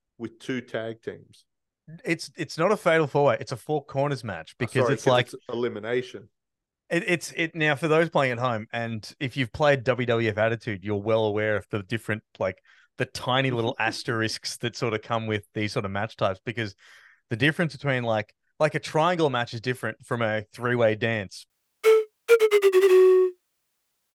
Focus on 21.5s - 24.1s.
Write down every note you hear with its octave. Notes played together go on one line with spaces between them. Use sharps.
A4
A#4
A4
G#4
G4
F#4
G4
F#4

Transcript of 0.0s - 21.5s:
with two tag teams. It's it's not a fatal four way, it's a four corners match because Sorry, it's like elimination. It, it's it now for those playing at home, and if you've played WWF Attitude, you're well aware of the different like the tiny little asterisks that sort of come with these sort of match types. Because the difference between like like a triangle match is different from a three way dance